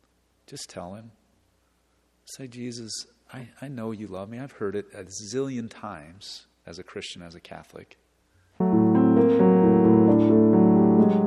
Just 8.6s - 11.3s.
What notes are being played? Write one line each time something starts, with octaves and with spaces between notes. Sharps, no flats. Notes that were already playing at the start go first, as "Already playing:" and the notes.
Already playing: F#3 A3
A2
C4
A#3
F#3
A2
A2
D4
A3
F#3
G4
G#3